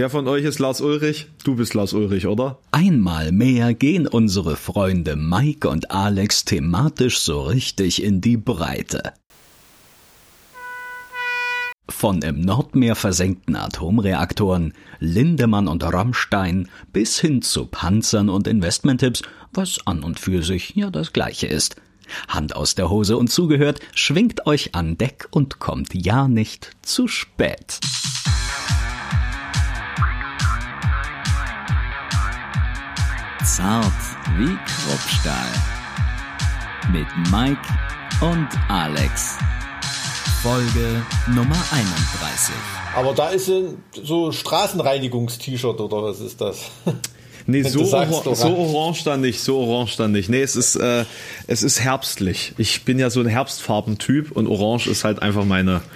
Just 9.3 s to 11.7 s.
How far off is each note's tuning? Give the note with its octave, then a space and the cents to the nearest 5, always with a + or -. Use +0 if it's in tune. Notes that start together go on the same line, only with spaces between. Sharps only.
B4 +5
B4 -15